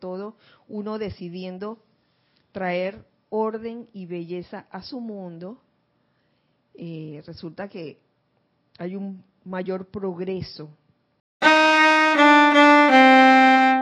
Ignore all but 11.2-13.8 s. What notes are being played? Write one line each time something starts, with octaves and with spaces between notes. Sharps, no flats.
D#4
D4
D4
C4